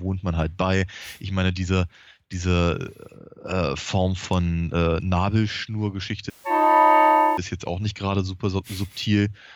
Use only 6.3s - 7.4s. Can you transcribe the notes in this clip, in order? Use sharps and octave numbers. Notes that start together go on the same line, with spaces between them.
D#4 F4 C#5 A5 B5